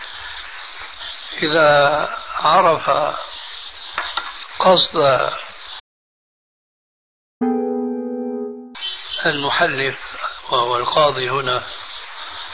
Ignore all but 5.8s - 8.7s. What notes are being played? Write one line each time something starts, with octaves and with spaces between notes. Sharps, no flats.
A#3 B3 G#4 A4 B4 G5